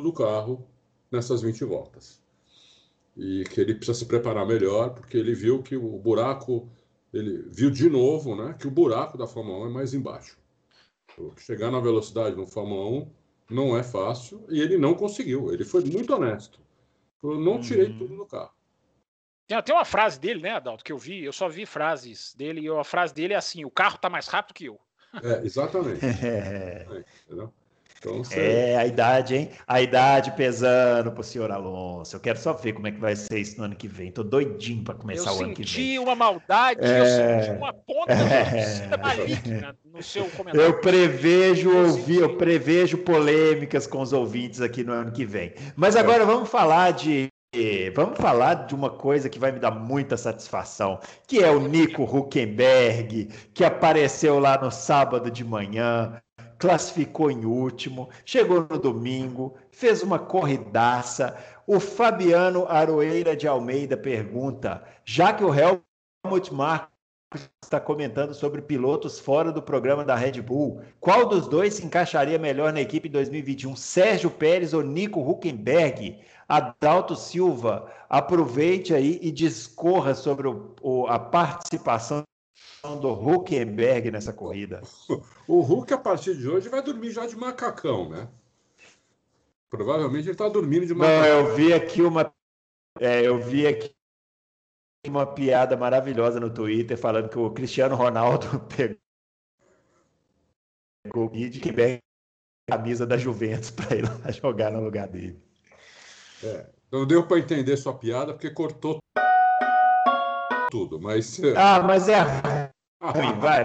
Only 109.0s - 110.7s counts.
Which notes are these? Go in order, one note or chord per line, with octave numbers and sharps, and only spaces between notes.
D#5 F#5
D#5 F#5
C#5 F5
B4 D#5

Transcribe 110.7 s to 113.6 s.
tudo, mas. Ah, mas é Vai,